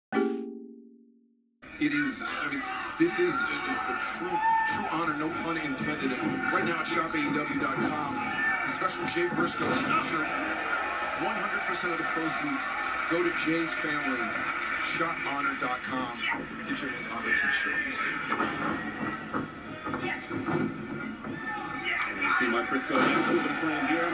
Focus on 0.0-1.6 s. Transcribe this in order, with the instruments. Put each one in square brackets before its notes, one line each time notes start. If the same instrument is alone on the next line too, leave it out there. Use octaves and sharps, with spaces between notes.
[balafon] A3 A#3 C#4 E4 G4 G#4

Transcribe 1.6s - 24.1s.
it is I mean this is a, a, true true honor, no pun intended. Right now at shopaew.com, special Jay Briscoe T-shirt, 100% of the proceeds go to Jay's family. ShopHonor.com. Get your hands on the T-shirt. And see Mark Briscoe has Super Slam here.